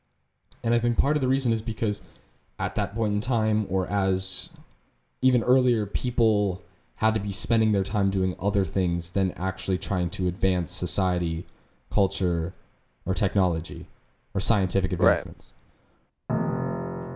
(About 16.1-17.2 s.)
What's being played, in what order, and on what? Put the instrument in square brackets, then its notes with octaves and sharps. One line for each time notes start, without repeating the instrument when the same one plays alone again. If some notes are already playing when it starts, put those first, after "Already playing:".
[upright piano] F1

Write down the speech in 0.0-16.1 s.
And I think part of the reason is because at that point in time, or as even earlier, people had to be spending their time doing other things than actually trying to advance society, culture, or technology, or scientific advancements.